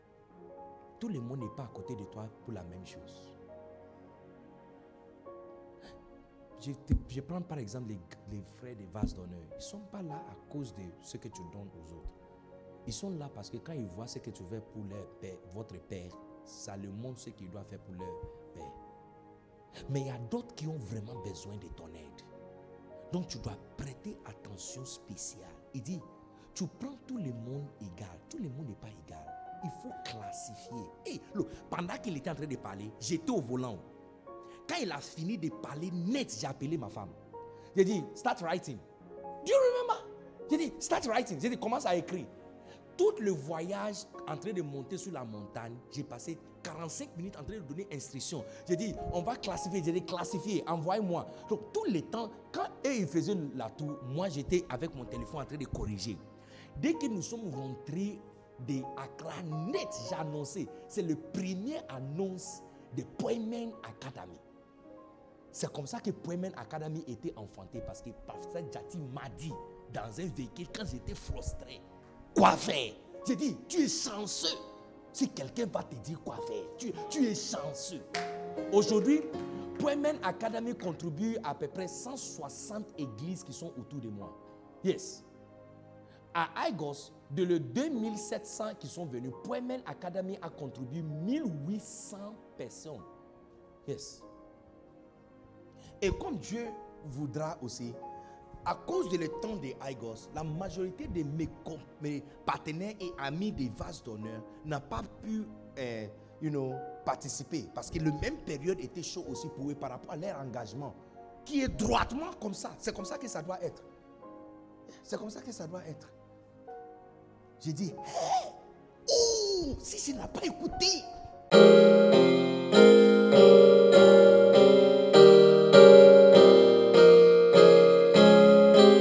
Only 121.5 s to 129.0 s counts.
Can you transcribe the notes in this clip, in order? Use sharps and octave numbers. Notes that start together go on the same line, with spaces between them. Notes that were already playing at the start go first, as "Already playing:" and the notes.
F3 G#3 C#4 G4 A#4
C3 F3 C4
G#3 C4 F4 A#4
C#3 G3 A#3
A#2 G3 C#4 F4
C#3 G3 C4
D#3 G3 A#3 D#4 G4
C#3 G3 C#4 G4 A#4
A#2 G3 C4 D#4
F3 A#3 D#4 A#4
C#3 F3 A#3 D#4 G#4
C#3 F3 G#3 C#4 G#4
G#3 C4 G4